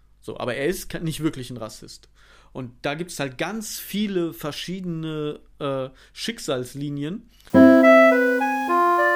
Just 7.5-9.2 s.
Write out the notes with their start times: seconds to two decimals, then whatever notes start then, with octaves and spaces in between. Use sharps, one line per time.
7.54 C4 E4
7.83 E5
8.11 B4
8.41 G#5
8.69 F4
8.98 D5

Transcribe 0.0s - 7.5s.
So, aber er ist nicht wirklich ein Rassist. Und da gibt es halt ganz viele verschiedene äh, Schicksalslinien